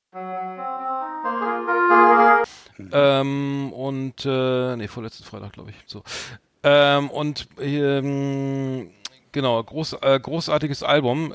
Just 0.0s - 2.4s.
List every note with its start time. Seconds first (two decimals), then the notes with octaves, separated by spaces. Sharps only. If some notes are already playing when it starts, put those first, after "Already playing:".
0.14 F#3
0.36 F#3
0.57 C4
0.80 C4
1.01 D#4
1.24 A#3 C5
1.41 G#4
1.45 F4 A#4
1.67 F4 A#4
1.90 A#3 G#4
2.01 G#4
2.10 A#3 A#4
2.19 G#4
2.29 A#4